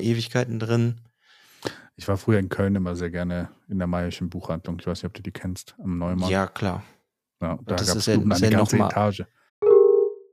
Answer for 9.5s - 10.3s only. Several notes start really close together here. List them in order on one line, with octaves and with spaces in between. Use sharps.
G#4 A#4 G4